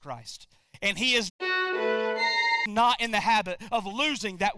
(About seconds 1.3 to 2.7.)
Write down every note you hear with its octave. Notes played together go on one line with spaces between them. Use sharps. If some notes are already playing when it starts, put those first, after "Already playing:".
F#4
A3 B4
A#5 C7